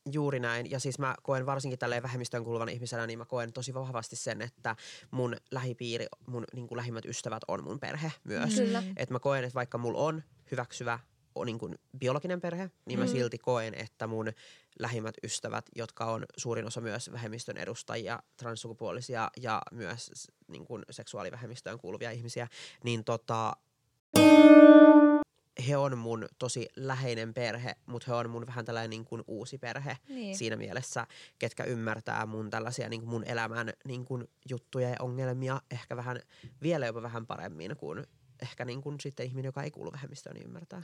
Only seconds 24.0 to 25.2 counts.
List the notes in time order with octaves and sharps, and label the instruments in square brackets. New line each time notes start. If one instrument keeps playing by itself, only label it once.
[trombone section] D4 [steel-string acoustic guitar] D#4